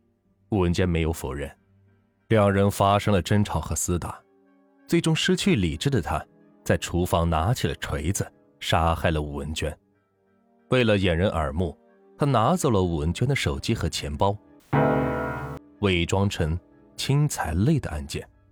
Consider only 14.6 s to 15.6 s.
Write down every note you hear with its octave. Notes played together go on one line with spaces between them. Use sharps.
D2 C3 A3 D#4 B4 E5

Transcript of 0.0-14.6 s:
武文娟没有否认，两人发生了争吵和厮打，最终失去理智的他，在厨房拿起了锤子，杀害了武文娟。为了掩人耳目，他拿走了武文娟的手机和钱包，